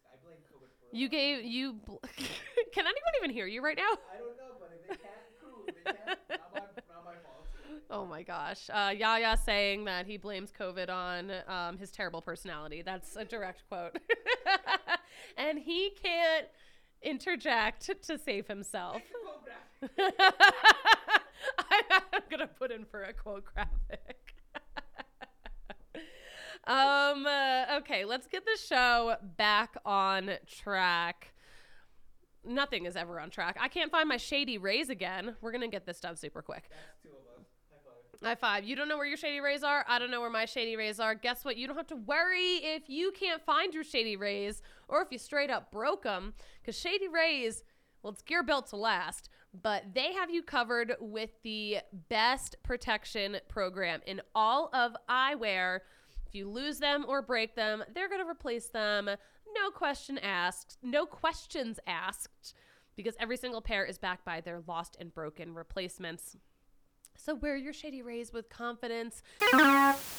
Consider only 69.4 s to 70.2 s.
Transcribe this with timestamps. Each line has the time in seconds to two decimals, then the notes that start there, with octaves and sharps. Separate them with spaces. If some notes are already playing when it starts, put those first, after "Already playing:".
69.41 G#4
69.47 B4
69.53 C4
69.58 D#4
69.64 C#4